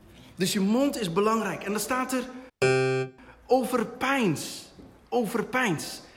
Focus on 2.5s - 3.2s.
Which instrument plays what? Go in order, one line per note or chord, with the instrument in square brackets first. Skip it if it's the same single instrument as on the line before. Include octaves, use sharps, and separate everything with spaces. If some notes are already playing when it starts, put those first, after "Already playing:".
[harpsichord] C3